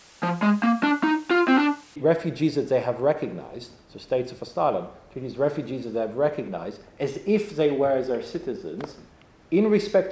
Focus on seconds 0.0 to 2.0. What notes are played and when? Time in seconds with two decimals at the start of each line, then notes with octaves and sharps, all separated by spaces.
0.23 F3
0.42 G#3
0.63 A#3
0.83 D4
1.04 D#4
1.31 F4
1.48 C4
1.58 D4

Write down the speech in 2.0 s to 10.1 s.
refugees that they have recognized, so states of asylum, treating refugees that they have recognized as if they were their citizens in respect